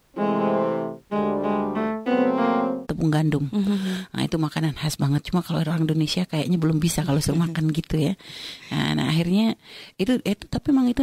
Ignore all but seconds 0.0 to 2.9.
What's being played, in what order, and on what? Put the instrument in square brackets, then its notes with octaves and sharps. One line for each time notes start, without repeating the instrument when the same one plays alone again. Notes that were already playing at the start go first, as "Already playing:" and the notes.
[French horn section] C3 E3 A3 C4 [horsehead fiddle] G#3
[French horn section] D2 D3 G3 [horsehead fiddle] G#3
[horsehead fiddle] G#3
A3
[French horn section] C#3 F#3 A3 C4 [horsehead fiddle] B3
[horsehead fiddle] A#3